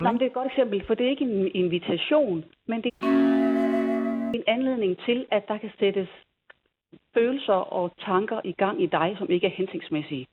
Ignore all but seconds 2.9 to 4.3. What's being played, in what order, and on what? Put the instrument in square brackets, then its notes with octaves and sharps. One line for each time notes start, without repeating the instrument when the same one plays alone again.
[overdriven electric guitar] A#2 [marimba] C#4 [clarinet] F#4 [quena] E5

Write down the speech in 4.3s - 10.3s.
er en anledning til, at der kan sættes følelser og tanker i gang i dig, som ikke er hensigtsmæssige.